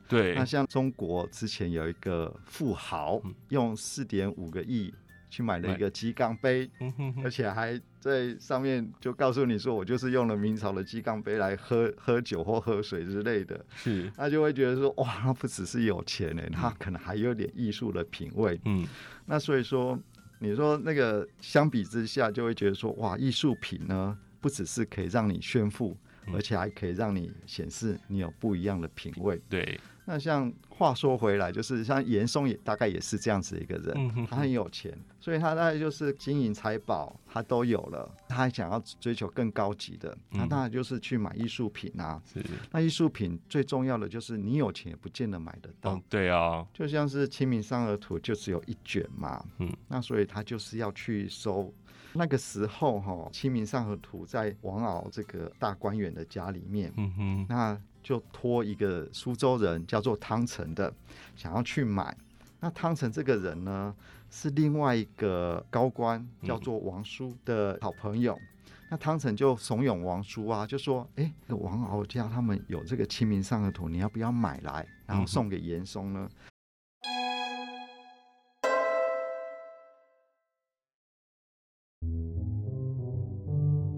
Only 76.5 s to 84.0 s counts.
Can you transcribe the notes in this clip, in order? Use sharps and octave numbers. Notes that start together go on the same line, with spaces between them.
B3 G#5
C5 E5
E2
G#2
C3
B2
G2
D3
G2